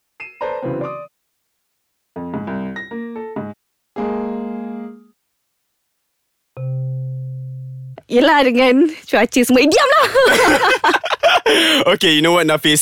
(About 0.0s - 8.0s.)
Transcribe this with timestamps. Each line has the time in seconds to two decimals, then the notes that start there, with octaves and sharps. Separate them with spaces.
0.20 C7 D#7 E7
0.41 A4 B4 C5 D5 A5 A#5
0.62 C#3 E3 F#3 B3 C4
0.81 D5 C6 D6 D#6
2.16 F2
2.34 G#2
2.47 C2
2.76 A#6
2.91 A#3
3.16 A4
3.36 G#2
3.96 G#3 A#3 G#4
6.57 C3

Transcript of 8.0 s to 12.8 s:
Yelah dengan cuaca semua eh, Diam lah okay, you know what, Nafis?